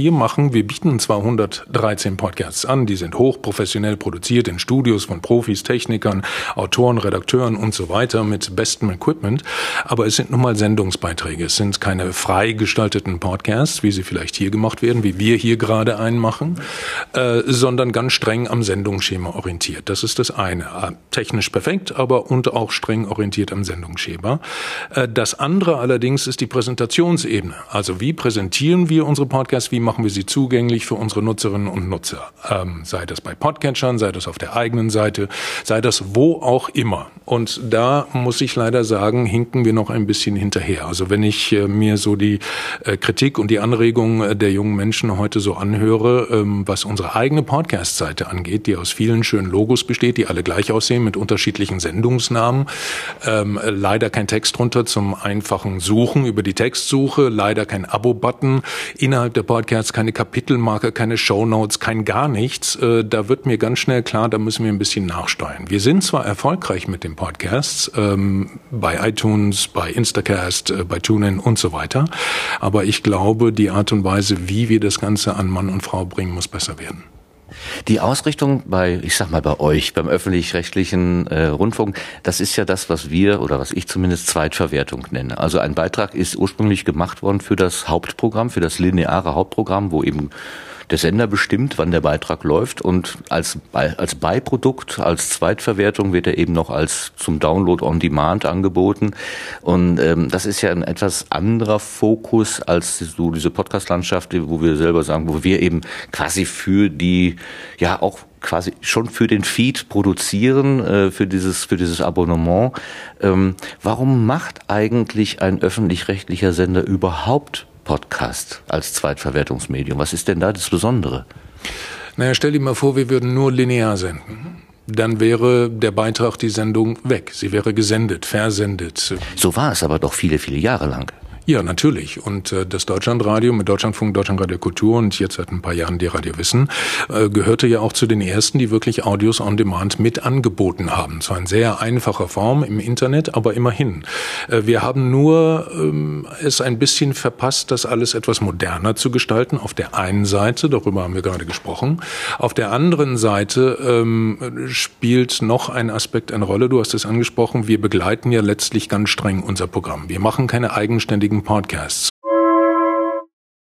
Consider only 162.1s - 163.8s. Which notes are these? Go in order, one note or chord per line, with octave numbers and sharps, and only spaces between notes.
E4 C#5 C6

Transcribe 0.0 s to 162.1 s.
wir machen, wir bieten 213 Podcasts an, die sind hochprofessionell produziert in Studios von Profis, Technikern, Autoren, Redakteuren und so weiter mit bestem Equipment. Aber es sind nun mal Sendungsbeiträge. Es sind keine frei gestalteten Podcasts, wie sie vielleicht hier gemacht werden, wie wir hier gerade einen machen, äh, sondern ganz streng am Sendungsschema orientiert. Das ist das eine. Äh, technisch perfekt, aber und auch streng orientiert am Sendungsschema. Äh, das andere andere allerdings ist die Präsentationsebene. Also wie präsentieren wir unsere Podcasts, wie machen wir sie zugänglich für unsere Nutzerinnen und Nutzer? Ähm, sei das bei Podcatchern, sei das auf der eigenen Seite, sei das wo auch immer. Und da muss ich leider sagen, hinken wir noch ein bisschen hinterher. Also wenn ich äh, mir so die äh, Kritik und die Anregungen äh, der jungen Menschen heute so anhöre, ähm, was unsere eigene Podcast-Seite angeht, die aus vielen schönen Logos besteht, die alle gleich aussehen mit unterschiedlichen Sendungsnamen, ähm, leider kein Text drunter zum Einführen einfachen Suchen über die Textsuche, leider kein Abo-Button, innerhalb der Podcasts keine Kapitelmarke, keine Shownotes, kein gar nichts. Äh, da wird mir ganz schnell klar, da müssen wir ein bisschen nachsteuern. Wir sind zwar erfolgreich mit den Podcasts, ähm, bei iTunes, bei Instacast, äh, bei TuneIn und so weiter, aber ich glaube, die Art und Weise, wie wir das Ganze an Mann und Frau bringen, muss besser werden. Die Ausrichtung bei, ich sag mal bei euch, beim öffentlich-rechtlichen äh, Rundfunk, das ist ja das, was wir oder was ich zumindest Zweitverwertung nenne. Also ein Beitrag ist ursprünglich gemacht worden für das Hauptprogramm, für das lineare Hauptprogramm, wo eben der Sender bestimmt, wann der Beitrag läuft und als, als Beiprodukt, als Zweitverwertung wird er eben noch als zum Download on Demand angeboten. Und ähm, das ist ja ein etwas anderer Fokus als so diese Podcast-Landschaft, wo wir selber sagen, wo wir eben quasi für die, ja auch quasi schon für den Feed produzieren, äh, für dieses, für dieses Abonnement. Ähm, warum macht eigentlich ein öffentlich-rechtlicher Sender überhaupt Podcast als Zweitverwertungsmedium. Was ist denn da das Besondere? Naja, stell dir mal vor, wir würden nur linear senden. Dann wäre der Beitrag, die Sendung weg. Sie wäre gesendet, versendet. So war es aber doch viele, viele Jahre lang. Ja, natürlich. Und äh, das Deutschlandradio mit Deutschlandfunk, Deutschlandradio Kultur und jetzt seit ein paar Jahren die Radio Wissen äh, gehörte ja auch zu den ersten, die wirklich Audios on Demand mit angeboten haben. Zwar in sehr einfacher Form im Internet, aber immerhin. Äh, wir haben nur ähm, es ein bisschen verpasst, das alles etwas moderner zu gestalten. Auf der einen Seite, darüber haben wir gerade gesprochen. Auf der anderen Seite ähm, spielt noch ein Aspekt eine Rolle. Du hast es angesprochen. Wir begleiten ja letztlich ganz streng unser Programm. Wir machen keine eigenständigen wenigen Podcasts.